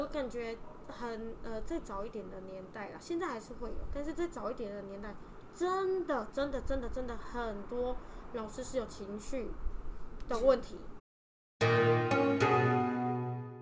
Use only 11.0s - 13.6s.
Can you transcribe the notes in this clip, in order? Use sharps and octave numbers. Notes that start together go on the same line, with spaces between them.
A#2 D#3
C#4
B2 G#4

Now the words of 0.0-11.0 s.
我感觉很呃，再早一点的年代啦，现在还是会有，但是再早一点的年代，真的真的真的真的很多老师是有情绪的问题。